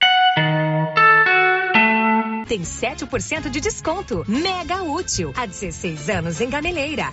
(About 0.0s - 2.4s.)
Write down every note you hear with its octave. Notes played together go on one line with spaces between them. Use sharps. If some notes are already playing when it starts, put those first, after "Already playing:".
F#5
D#3
A4
F#4
A3